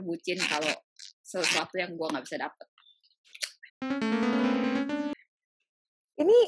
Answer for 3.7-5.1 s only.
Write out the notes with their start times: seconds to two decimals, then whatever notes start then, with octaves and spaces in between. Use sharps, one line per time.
3.82 C4
3.90 C#4
4.01 A3
4.12 A#3
4.23 B3
4.33 C#4
4.39 B3
4.44 C4
4.54 B3
4.64 C4
4.75 C#4
4.89 D4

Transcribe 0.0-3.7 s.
bucin kalau sesuatu yang gue nggak bisa dapet